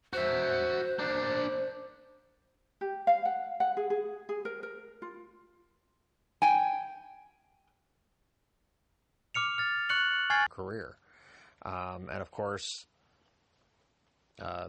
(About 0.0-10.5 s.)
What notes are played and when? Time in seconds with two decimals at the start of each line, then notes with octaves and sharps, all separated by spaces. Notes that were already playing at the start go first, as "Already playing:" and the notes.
0.13 F#4 C5 E5
0.99 A#3 D4
2.81 G4
3.07 F5
3.25 F#5
3.60 F#5
3.77 G#4
3.90 G#4
4.29 G#4
4.45 A#4
4.63 A#4
5.02 F4
6.42 G5 G#5
9.34 D6 F6 C#7 F7
9.58 F6 A6
9.89 C#6 F#6 C#7 F#7
10.30 G#5 C#6 F6 G#6 A6 C7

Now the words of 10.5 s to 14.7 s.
career? Um, and of course, uh,